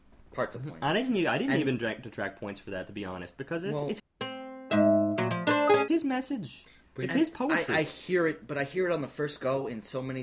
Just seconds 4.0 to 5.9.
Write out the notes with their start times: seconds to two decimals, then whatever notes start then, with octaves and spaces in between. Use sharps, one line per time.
4.21 C4
4.71 G#2 E5
5.18 A#2 F#3
5.31 F3
5.47 D4 B4 C5
5.69 C#4 G#4